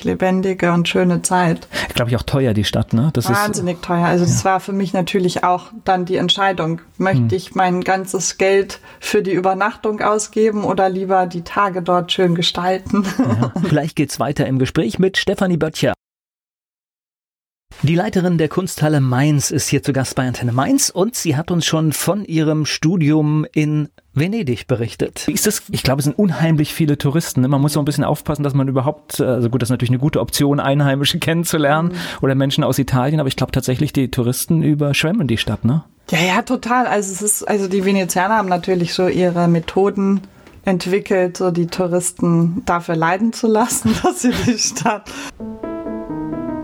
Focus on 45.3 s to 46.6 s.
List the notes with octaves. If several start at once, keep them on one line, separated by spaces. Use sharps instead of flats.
A3
A3 E4
A3 E4
D#3 D#4
B2 E4
D#4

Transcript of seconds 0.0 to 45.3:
lebendige und schöne Zeit. Glaube ich auch teuer, die Stadt, ne? Das Wahnsinnig ist, teuer. Also ja. das war für mich natürlich auch dann die Entscheidung. Möchte hm. ich mein ganzes Geld für die Übernachtung ausgeben oder lieber die Tage dort schön gestalten. Ja, vielleicht geht's weiter im Gespräch mit Stefanie Böttcher. Die Leiterin der Kunsthalle Mainz ist hier zu Gast bei Antenne Mainz und sie hat uns schon von ihrem Studium in Venedig berichtet. Wie ist das? Ich glaube, es sind unheimlich viele Touristen. Ne? Man muss so ein bisschen aufpassen, dass man überhaupt, also gut, das ist natürlich eine gute Option, Einheimische kennenzulernen mhm. oder Menschen aus Italien, aber ich glaube tatsächlich, die Touristen überschwemmen die Stadt, ne? Ja, ja, total. Also es ist, also die Venezianer haben natürlich so ihre Methoden entwickelt, so die Touristen dafür leiden zu lassen, dass sie die Stadt